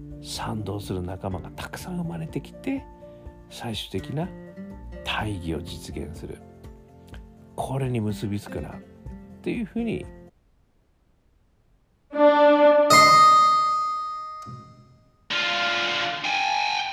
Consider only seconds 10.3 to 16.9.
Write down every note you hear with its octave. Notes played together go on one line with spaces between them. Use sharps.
D4
D#5 C6
D3 F4
G5 G#5